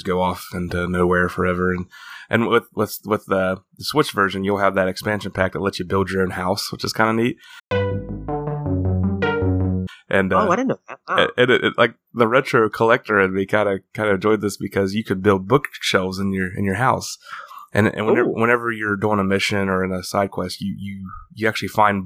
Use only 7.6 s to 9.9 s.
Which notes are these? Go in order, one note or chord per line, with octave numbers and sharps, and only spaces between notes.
G2 B4
G#1
G#1
D3
D3
F#2
F#2
G3
D3 A#4
F#2
F#2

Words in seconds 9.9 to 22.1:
And uh, oh, I didn't know that. And and it, it- like the retro collector and me kind of kind of enjoyed this because you could build bookshelves in your in your house. And, and whenever, Ooh. whenever you're doing a mission or in a side quest, you, you, you actually find